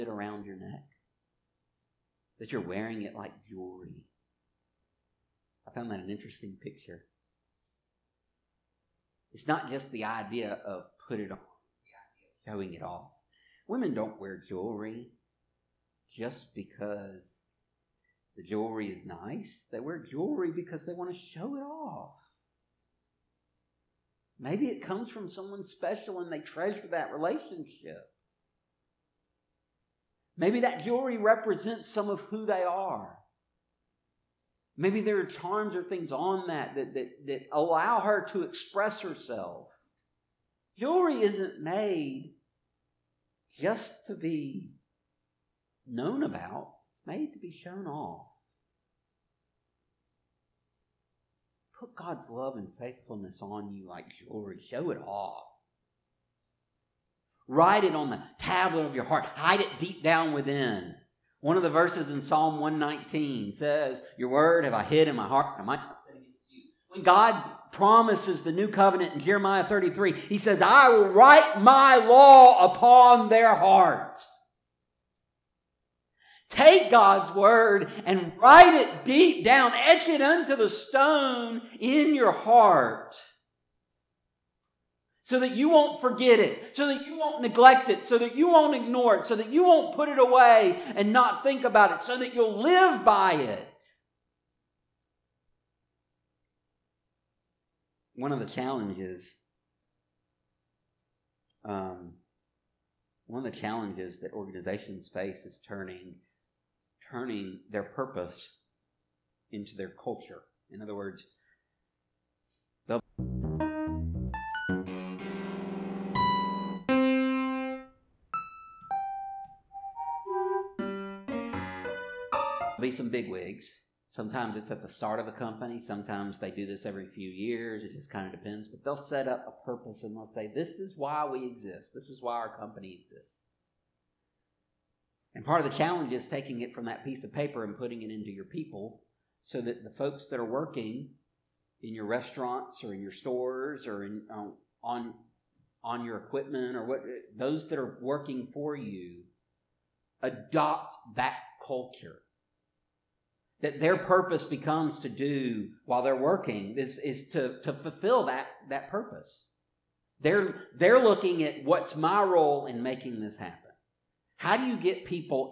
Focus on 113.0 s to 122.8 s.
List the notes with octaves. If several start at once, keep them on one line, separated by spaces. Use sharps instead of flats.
B1
D#2
D#4
E2
B1
A5
F#6
F#2
F#2 C#4
F2 G3
B5
C4
E6
G5
G5
G5 A#5
F#4 G4 G5 B5
G3
A#3 C#4
F#2
B4 D5
C#5 D5 A5 A#5 D6 D#6
F5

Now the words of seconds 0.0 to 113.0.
it around your neck, that you're wearing it like jewelry. I found that an interesting picture. It's not just the idea of put it on, showing it off. Women don't wear jewelry just because the jewelry is nice. They wear jewelry because they want to show it off. Maybe it comes from someone special and they treasure that relationship. Maybe that jewelry represents some of who they are. Maybe there are charms or things on that that, that, that allow her to express herself. Jewelry isn't made just to be known about, it's made to be shown off. Put God's love and faithfulness on you like jewelry, show it off. Write it on the tablet of your heart, hide it deep down within. One of the verses in Psalm 119 says, Your word have I hid in my heart, I might not against you. When God promises the new covenant in Jeremiah 33, He says, I will write my law upon their hearts. Take God's word and write it deep down, etch it unto the stone in your heart so that you won't forget it, so that you won't neglect it, so that you won't ignore it, so that you won't put it away and not think about it, so that you'll live by it. One of the challenges, um, one of the challenges that organizations face is turning, turning their purpose into their culture. In other words, there'll